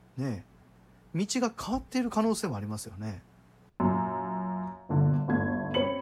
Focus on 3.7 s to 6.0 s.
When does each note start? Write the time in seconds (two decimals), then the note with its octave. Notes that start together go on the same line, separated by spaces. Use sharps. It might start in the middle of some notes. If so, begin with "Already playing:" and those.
3.80 F#2 A#2
4.89 G1 A#2 D3
5.28 G1 D#2 A3 G#6
5.74 C4 C#4 B5 C#7 F#7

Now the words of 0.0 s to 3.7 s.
ね、道が変わっている可能性もありますよね。